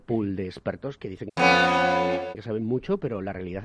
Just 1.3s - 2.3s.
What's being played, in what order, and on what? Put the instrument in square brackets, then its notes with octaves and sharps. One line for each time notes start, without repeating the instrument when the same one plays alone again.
[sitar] F2 B3 C#4